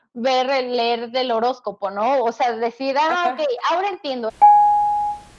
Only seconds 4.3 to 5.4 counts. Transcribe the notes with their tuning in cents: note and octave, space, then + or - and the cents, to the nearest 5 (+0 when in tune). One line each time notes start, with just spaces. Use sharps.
G#5 +0